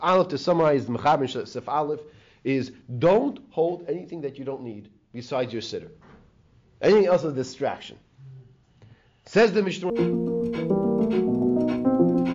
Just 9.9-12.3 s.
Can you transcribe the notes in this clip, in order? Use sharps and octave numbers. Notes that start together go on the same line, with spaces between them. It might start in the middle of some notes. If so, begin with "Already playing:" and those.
Already playing: A#3
F3
A#3
A#3
A#3
E3
G3
A#3
A3
F#3
B2
B2
D#4
D#4
C4
F3
C4